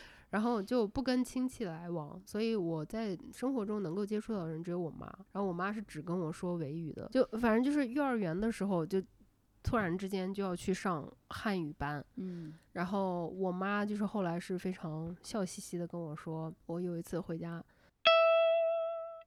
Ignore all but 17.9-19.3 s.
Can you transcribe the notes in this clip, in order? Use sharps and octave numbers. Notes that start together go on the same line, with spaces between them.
E5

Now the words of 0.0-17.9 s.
然后就不跟亲戚来往，所以我在生活中能够接触到的人只有我妈，然后我妈是只跟我说维语的，就反正就是幼儿园的时候就突然之间就要去上汉语班，嗯然后我妈就是后来是非常笑嘻嘻的跟我说，我有一次回家